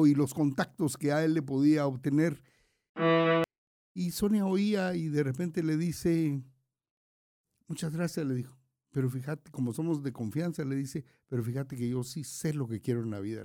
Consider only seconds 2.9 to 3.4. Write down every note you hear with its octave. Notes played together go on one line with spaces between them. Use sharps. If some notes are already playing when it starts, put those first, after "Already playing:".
E3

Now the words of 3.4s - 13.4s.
Y Sonia oía y de repente le dice, muchas gracias, le dijo. Pero fíjate, como somos de confianza, le dice, pero fíjate que yo sí sé lo que quiero en la vida,